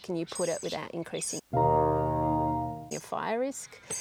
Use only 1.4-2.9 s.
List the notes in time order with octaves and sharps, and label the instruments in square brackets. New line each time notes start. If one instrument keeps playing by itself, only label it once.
[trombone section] D#2 [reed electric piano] B2 [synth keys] F5 A#5